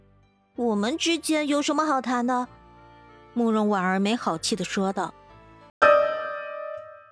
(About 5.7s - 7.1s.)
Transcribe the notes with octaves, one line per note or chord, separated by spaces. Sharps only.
D5 D#5 D#6 E6 G6